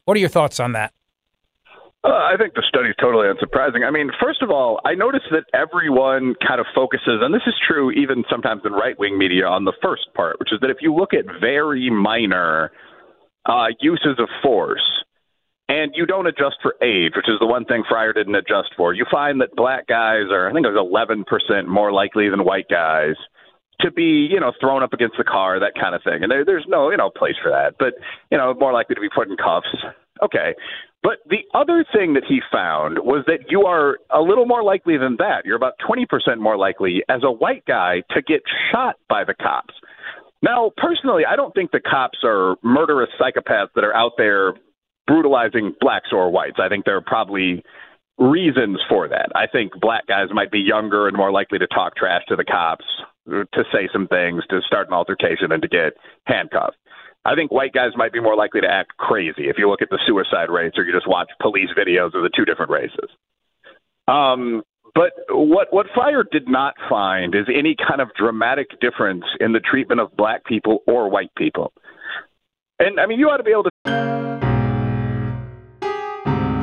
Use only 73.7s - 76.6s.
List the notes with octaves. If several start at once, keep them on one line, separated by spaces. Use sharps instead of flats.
C#3 A#3 G6 G7
B1 G#2
G4 G#4 D#6
D2 G#2 C3